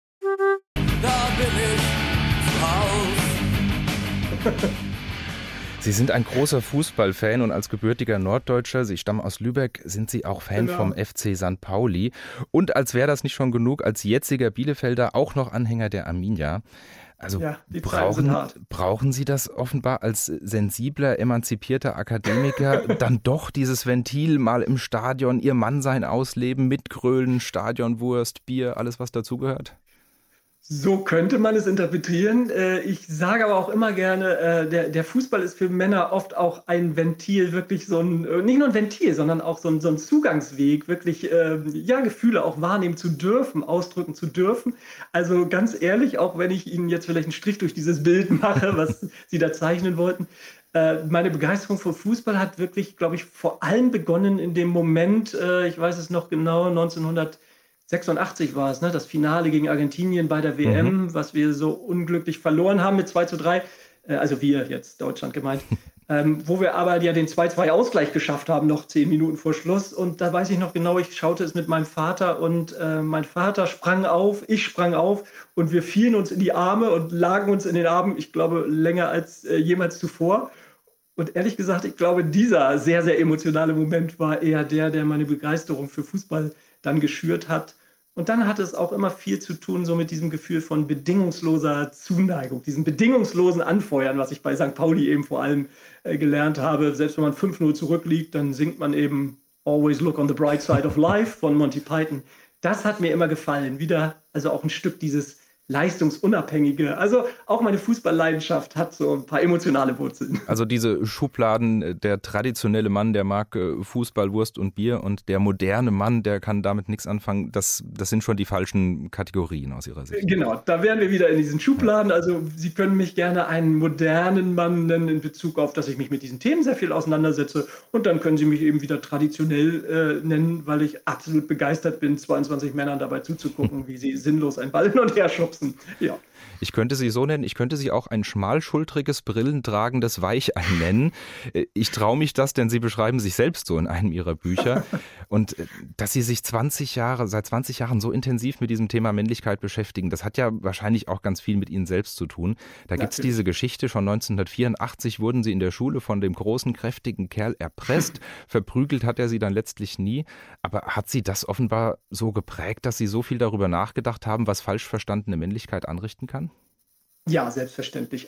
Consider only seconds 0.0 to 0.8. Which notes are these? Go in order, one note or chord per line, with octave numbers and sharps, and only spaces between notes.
G4
G4